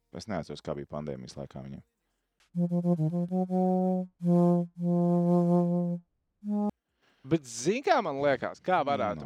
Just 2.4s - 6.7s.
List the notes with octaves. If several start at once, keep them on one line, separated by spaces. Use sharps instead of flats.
F3
F3
F3
D#3
F3
F#3
F#3
F3
F3
G#3